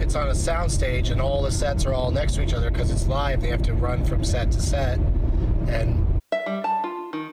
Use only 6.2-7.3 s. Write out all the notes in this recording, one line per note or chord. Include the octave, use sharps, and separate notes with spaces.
E5
G3
A5
F4
D#3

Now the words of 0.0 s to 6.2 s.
It's on a sound stage, and all the sets are all next to each other because it's live. They have to run from set to set and